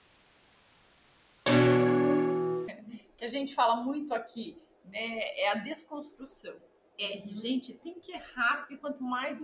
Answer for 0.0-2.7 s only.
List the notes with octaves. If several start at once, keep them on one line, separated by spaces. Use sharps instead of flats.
B2 E3 D4 C#5